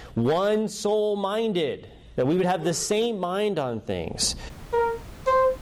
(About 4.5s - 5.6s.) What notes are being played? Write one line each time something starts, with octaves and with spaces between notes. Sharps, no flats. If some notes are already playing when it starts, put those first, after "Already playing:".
A#4
C5